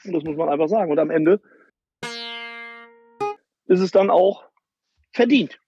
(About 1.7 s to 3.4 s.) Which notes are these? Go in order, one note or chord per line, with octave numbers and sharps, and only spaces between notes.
A#3
G#4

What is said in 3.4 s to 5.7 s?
ist es dann auch verdient.